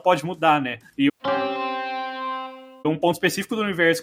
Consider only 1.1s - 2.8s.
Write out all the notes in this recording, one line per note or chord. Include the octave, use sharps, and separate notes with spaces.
C4 C#4 G4 G5 C6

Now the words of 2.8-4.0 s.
um ponto específico do universo